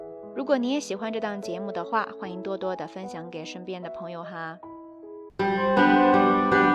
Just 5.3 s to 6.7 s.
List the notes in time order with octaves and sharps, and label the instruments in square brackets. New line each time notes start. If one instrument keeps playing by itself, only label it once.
[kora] G3
[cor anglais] C5
[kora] B3 D4 G4 [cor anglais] B4
[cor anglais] B4
C5
[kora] G3 [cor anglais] D5
[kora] B3 D4 G4